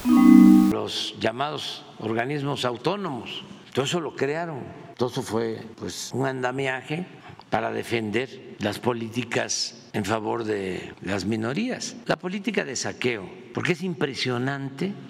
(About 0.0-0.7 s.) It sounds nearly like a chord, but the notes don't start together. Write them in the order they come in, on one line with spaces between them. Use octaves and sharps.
B3 D#4 C#4 G3